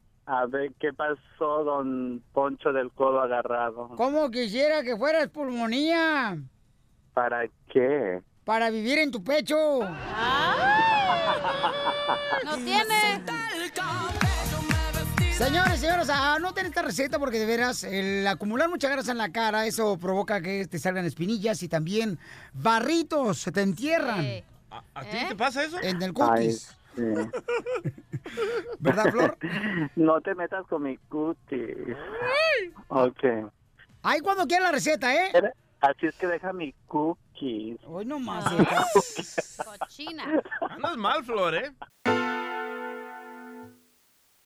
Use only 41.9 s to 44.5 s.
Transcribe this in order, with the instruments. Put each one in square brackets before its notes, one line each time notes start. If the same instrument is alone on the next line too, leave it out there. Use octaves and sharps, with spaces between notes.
[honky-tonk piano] B3 F4 A4